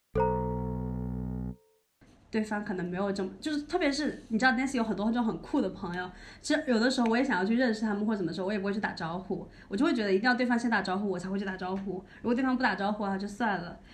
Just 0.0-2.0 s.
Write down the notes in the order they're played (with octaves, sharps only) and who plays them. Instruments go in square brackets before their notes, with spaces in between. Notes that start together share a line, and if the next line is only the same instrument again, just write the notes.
[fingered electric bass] B1 [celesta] A4 C5 A#5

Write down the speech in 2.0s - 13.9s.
对方可能没有这么，就是特别是你知道，Nancy 有很多这种很酷的朋友。其实有的时候我也想要去认识他们或者怎么说，我也不会去打招呼，我就会觉得一定要对方先打招呼，我才会去打招呼。如果对方不打招呼啊，就算了。